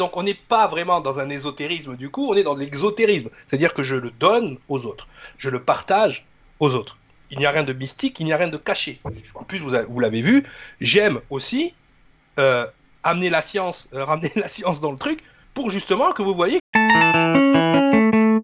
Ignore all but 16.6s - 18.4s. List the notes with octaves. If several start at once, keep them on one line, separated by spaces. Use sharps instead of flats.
A3 A5
E3 A#5
A5
E3
C#4
E3
C#4
A3
A3